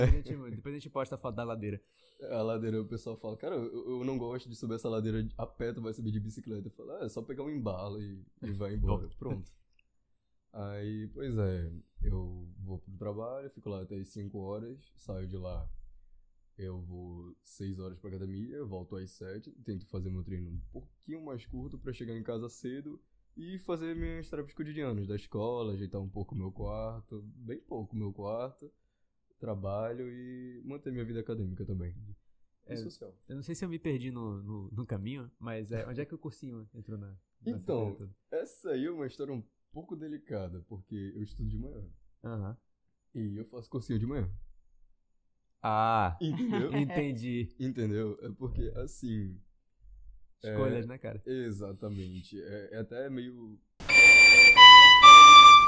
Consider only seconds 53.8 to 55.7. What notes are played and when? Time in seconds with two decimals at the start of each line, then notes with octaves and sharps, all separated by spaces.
53.92 D7
54.58 B5
55.04 D6